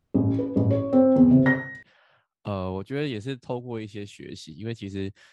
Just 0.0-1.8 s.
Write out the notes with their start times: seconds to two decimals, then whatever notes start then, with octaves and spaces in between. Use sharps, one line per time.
0.14 A1
0.39 B4
0.56 A1
0.71 C#5
0.93 C4
1.16 E2
1.31 C3
1.46 A#6